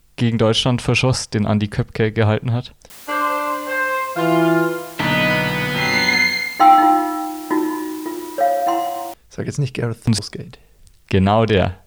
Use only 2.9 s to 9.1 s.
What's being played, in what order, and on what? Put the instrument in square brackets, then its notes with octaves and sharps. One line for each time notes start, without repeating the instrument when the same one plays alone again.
[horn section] D4 C5
C5
[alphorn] E3 [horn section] F4
[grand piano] B1 D#4 [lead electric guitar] A#2 D3 [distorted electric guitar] B3
[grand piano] F2 F#3 [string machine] C7
[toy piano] D#4 F4 F5 G5 C6 E6
D#4 F4
D#4 F4 F#4
F4
C#5 F5
E4 F#5 A#5 C6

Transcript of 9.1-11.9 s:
Sag jetzt nicht Gareth Southgate. Genau der.